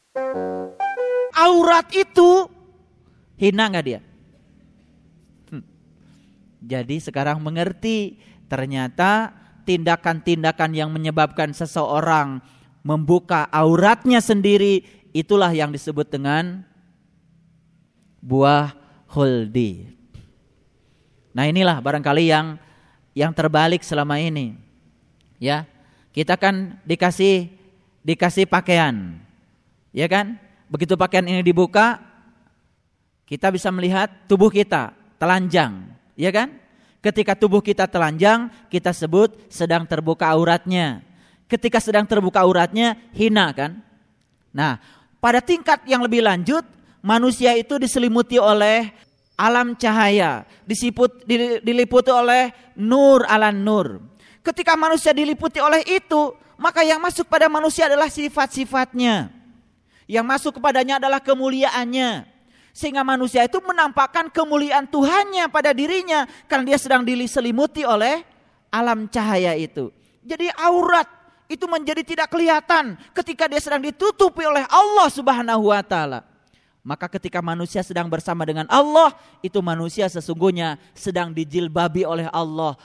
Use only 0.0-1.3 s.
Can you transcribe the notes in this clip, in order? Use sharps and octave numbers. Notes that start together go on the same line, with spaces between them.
C4
F#2
G5
B4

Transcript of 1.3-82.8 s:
aurat itu, hina nggak dia? Jadi sekarang mengerti ternyata tindakan-tindakan yang menyebabkan seseorang membuka auratnya sendiri itulah yang disebut dengan buah huldi. Nah inilah barangkali yang yang terbalik selama ini. Ya, kita kan dikasih dikasih pakaian. Ya kan? Begitu pakaian ini dibuka, kita bisa melihat tubuh kita telanjang, ya kan? Ketika tubuh kita telanjang, kita sebut sedang terbuka auratnya. Ketika sedang terbuka auratnya, hina kan? Nah, pada tingkat yang lebih lanjut, manusia itu diselimuti oleh alam cahaya, disiput, diliputi oleh nur ala nur. Ketika manusia diliputi oleh itu, maka yang masuk pada manusia adalah sifat-sifatnya. Yang masuk kepadanya adalah kemuliaannya. Sehingga manusia itu menampakkan kemuliaan Tuhannya pada dirinya karena dia sedang diselimuti oleh alam cahaya itu. Jadi aurat itu menjadi tidak kelihatan ketika dia sedang ditutupi oleh Allah Subhanahu wa taala. Maka ketika manusia sedang bersama dengan Allah, itu manusia sesungguhnya sedang dijilbabi oleh Allah.